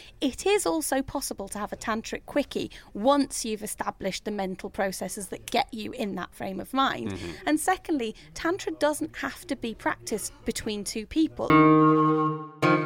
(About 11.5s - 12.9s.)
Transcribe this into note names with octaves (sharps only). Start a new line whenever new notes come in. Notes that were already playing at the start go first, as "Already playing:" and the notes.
Already playing: D#3
D#3 F3